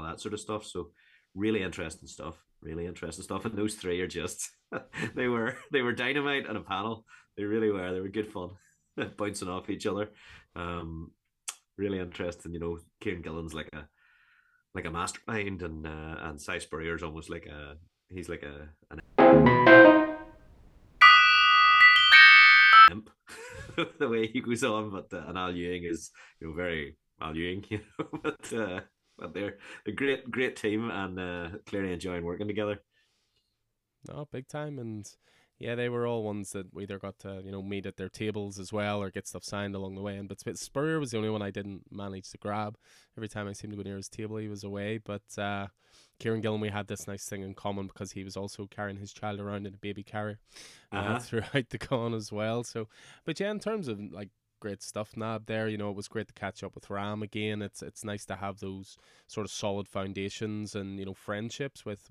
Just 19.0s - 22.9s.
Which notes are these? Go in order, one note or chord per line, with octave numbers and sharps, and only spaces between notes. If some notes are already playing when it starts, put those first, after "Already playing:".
C4 E4 G#4
D#2
B2 B5
E4 C5 F#5 G6
D#4
D6 D#6 F#6 B6 D7
B6
G7
G6 A6 A#6 C#7 D7 E7
E6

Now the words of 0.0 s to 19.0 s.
of that sort of stuff. So really interesting stuff. Really interesting stuff. And those three are just they were they were dynamite on a panel. They really were. They were good fun, bouncing off each other. Um, really interesting. You know, Kieron Gillen's like a like a mastermind, and uh, and Si Spurrier's almost like a he's like a an